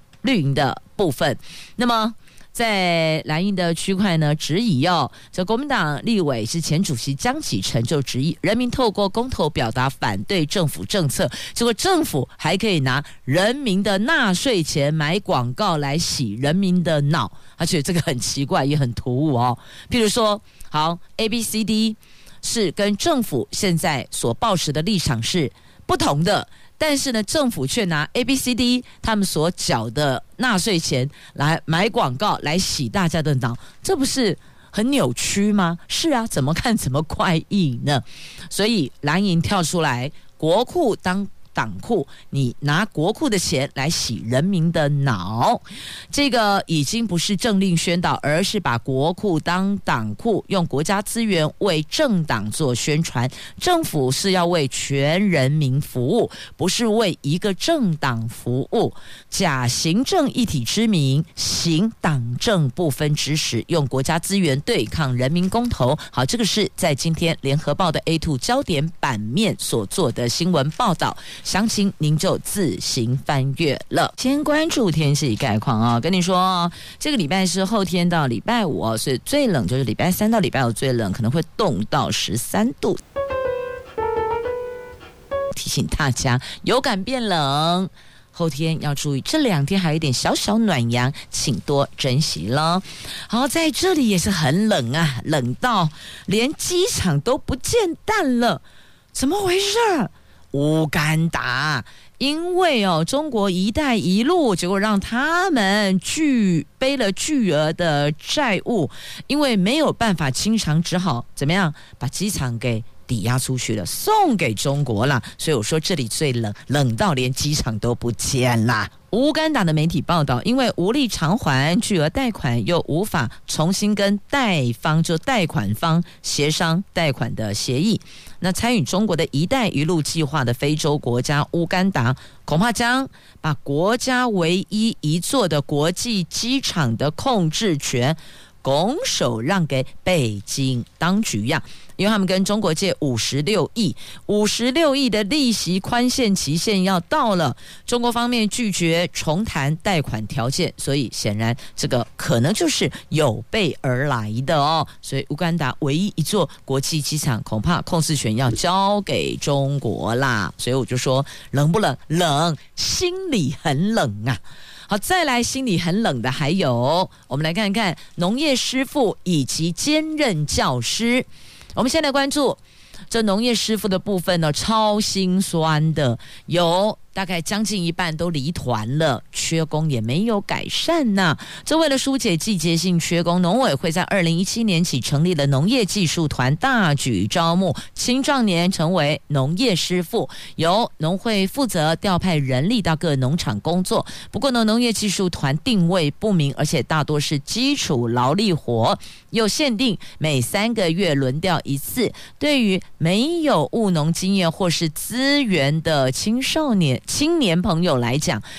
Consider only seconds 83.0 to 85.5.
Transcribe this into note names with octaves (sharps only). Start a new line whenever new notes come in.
C#5
C5
B4
A4
A#4
A4
A#4
B4
C#5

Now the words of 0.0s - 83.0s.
绿营的部分。那么。在蓝营的区块呢，质疑哦，这国民党立委是前主席江启臣就质疑，人民透过公投表达反对政府政策，结果政府还可以拿人民的纳税钱买广告来洗人民的脑，而且这个很奇怪也很突兀哦。譬如说，好 A B C D 是跟政府现在所抱持的立场是不同的。但是呢，政府却拿 A、B、C、D 他们所缴的纳税钱来买广告，来洗大家的脑，这不是 很扭曲吗？是啊，怎么看怎么怪异呢？所以蓝营跳出来，国库当。党库，你拿国库的钱来洗人民的脑，这个已经不是政令宣导，而是把国库当党库，用国家资源为政党做宣传。政府是要为全人民服务，不是为一个政党服务。假行政一体之名，行党政不分之实，用国家资源对抗人民公投。好，这个是在今天联合报的 A2 焦点版面所做的新闻报道。详情您就自行翻阅了。先关注天气概况啊，跟你说，这个礼拜是后天到礼拜五，所以最冷就是礼拜三到礼拜五最冷，可能会冻到十三度。